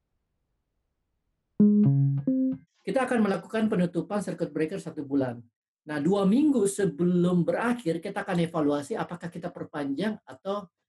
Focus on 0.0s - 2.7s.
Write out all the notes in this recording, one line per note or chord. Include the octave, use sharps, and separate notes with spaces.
G#3
C#3
C4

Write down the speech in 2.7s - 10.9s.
kita akan melakukan penutupan circuit breaker satu bulan. Nah, dua minggu sebelum berakhir, kita akan evaluasi apakah kita perpanjang atau